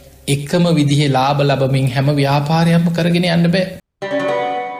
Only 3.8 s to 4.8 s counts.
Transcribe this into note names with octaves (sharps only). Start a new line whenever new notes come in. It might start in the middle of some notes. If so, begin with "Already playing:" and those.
G3
C#4
F#3
B3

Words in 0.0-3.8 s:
එක්කම විදිහ ලාබ ලබමින් හැම ව්‍යාපාරයම කරගෙන යන්න බෑ